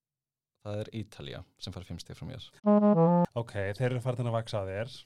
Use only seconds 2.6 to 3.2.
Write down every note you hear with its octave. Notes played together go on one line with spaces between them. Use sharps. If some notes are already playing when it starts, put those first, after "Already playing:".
G#3
G#3
E3
F3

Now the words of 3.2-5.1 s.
Ok, þeir eru farin að vaksa á þér.